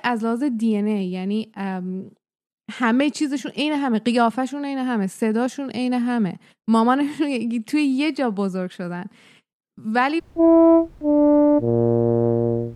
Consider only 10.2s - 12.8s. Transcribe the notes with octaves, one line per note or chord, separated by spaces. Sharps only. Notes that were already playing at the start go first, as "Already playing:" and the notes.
E4
D4
A#2